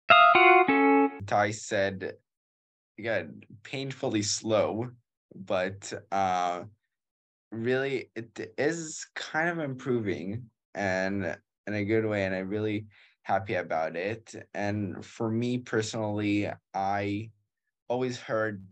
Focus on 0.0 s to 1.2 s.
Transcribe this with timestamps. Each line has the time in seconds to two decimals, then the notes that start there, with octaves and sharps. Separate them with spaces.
0.10 E5 F5 D#6
0.35 F4 F#4 F5 F#5
0.68 C#4 A4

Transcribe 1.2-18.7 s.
Itai said, yeah, painfully slow, but uh really it is kind of improving and in a good way, and I'm really happy about it. And for me personally, I always heard